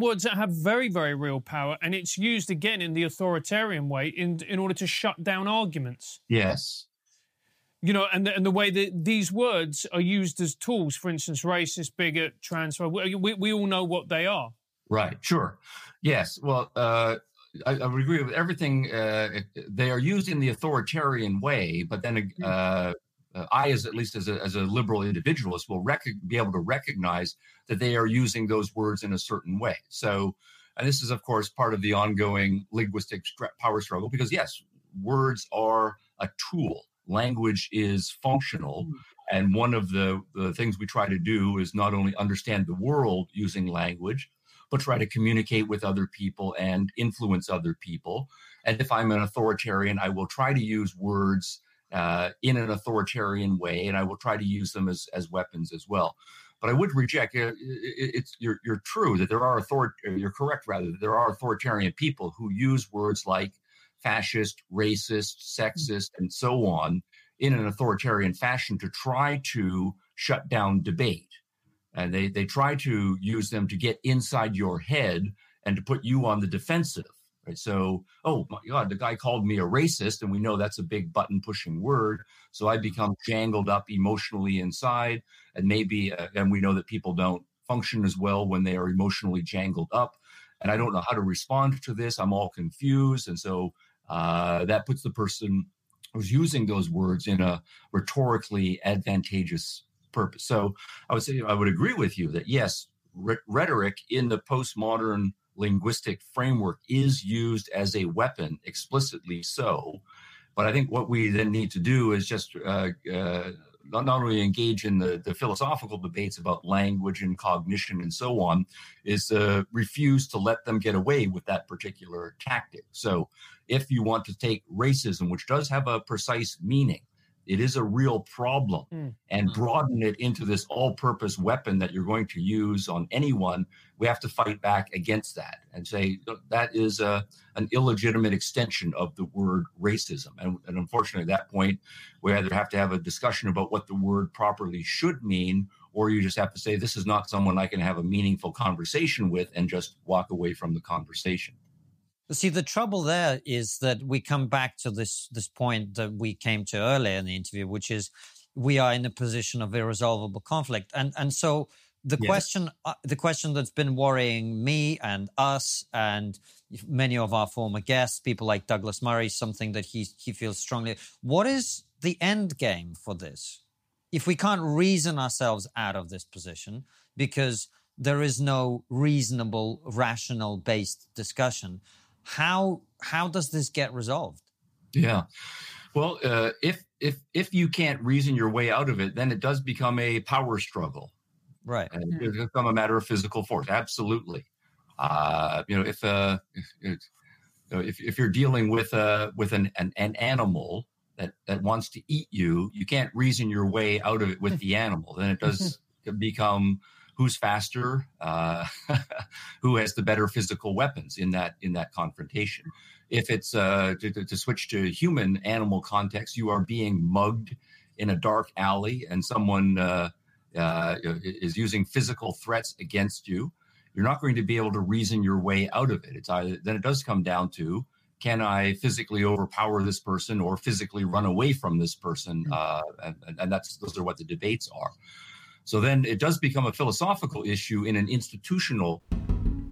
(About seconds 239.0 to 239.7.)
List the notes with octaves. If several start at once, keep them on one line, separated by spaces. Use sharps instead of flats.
A3
B3
C#4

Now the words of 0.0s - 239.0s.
words that have very very real power, and it's used again in the authoritarian way in in order to shut down arguments. Yes. You know, and the, and the way that these words are used as tools, for instance, racist, bigot, transphobe, we, we, all know what they are. Right. Sure. Yes. Well, uh, I, I, would agree with everything. Uh, they are used in the authoritarian way, but then uh, uh, I, as at least as a, as a liberal individualist, will rec- be able to recognize that they are using those words in a certain way. So, and this is, of course, part of the ongoing linguistic power struggle because, yes, words are a tool. Language is functional. Mm-hmm. And one of the, the things we try to do is not only understand the world using language, but try to communicate with other people and influence other people. And if I'm an authoritarian, I will try to use words uh, in an authoritarian way, and I will try to use them as, as weapons as well. But I would reject it, it's you're, you're true that there are author you're correct rather that there are authoritarian people who use words like fascist, racist, sexist, and so on in an authoritarian fashion to try to shut down debate. And they, they try to use them to get inside your head and to put you on the defensive. Right? So, oh my God, the guy called me a racist, and we know that's a big button pushing word. So I become jangled up emotionally inside, and maybe, uh, and we know that people don't function as well when they are emotionally jangled up. And I don't know how to respond to this. I'm all confused, and so uh, that puts the person who's using those words in a rhetorically advantageous purpose. So I would say I would agree with you that yes, rhetoric in the postmodern linguistic framework is used as a weapon, explicitly so. But I think what we then need to do is just uh, uh, not, only engage in the, the philosophical debates about language and cognition and so on, is uh, refuse to let them get away with that particular tactic. So if you want to take racism, which does have a precise meaning, it is a real problem mm. and hmm. broaden it into this all purpose weapon that you're going to use on anyone, we have to fight back against that and say that is a, an illegitimate extension of the word racism. And, and unfortunately, at that point, we either have to have a discussion about what the word properly should mean, or you just have to say, this is not someone I can have a meaningful conversation with and just walk away from the conversation. See, the trouble there is that we come back to this this point that we came to earlier in the interview, which is we are in a position of irresolvable conflict, and and so the yes. question uh, the question that's been worrying me and us and many of our former guests, people like Douglas Murray, something that he he feels strongly. What is the end game for this? If we can't reason ourselves out of this position, because there is no reasonable, rational based discussion. How, how does this get resolved? Yeah. Well, uh, if, if, if you can't reason your way out of it, then it does become a power struggle. Right. And it become a matter of physical force. Absolutely. Uh, you know, if, uh, if, if, if you're dealing with, uh, with an, an, an animal that, that wants to eat you, you can't reason your way out of it with the animal. Then it does become who's faster, uh, who has the better physical weapons in that in that confrontation. If it's uh, to, to, switch to human animal context, you are being mugged in a dark alley, and someone uh, uh, is using physical threats against you. You're not going to be able to reason your way out of it. It's either then it does come down to can I physically overpower this person or physically run away from this person? Hmm. Uh, and, and, that's those are what the debates are. So then it does become a philosophical issue in an institutional